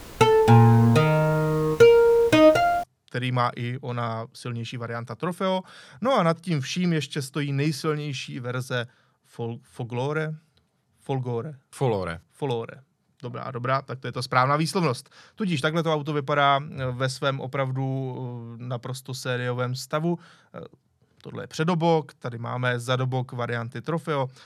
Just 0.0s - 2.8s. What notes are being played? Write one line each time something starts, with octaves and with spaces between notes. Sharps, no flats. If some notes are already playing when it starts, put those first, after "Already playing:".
A4
A#2
D#3
A#4
D#4
F5